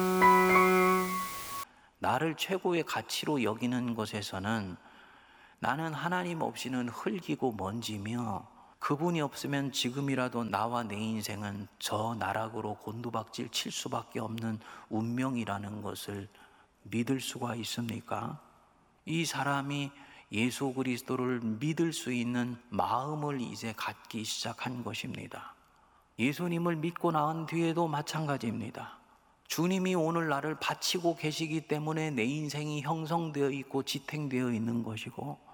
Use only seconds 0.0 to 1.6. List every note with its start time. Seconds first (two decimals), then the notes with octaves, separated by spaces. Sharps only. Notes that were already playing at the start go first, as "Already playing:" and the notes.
Already playing: F#3
0.21 B5 B6
0.49 C7
0.54 C#6 C#7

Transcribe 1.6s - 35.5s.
나를 최고의 가치로 여기는 것에서는 나는 하나님 없이는 흙이고 먼지며 그분이 없으면 지금이라도 나와 내 인생은 저 나락으로 곤두박질 칠 수밖에 없는 운명이라는 것을 믿을 수가 있습니까? 이 사람이 예수 그리스도를 믿을 수 있는 마음을 이제 갖기 시작한 것입니다. 예수님을 믿고 나은 뒤에도 마찬가지입니다. 주님이 오늘 나를 바치고 계시기 때문에 내 인생이 형성되어 있고 지탱되어 있는 것이고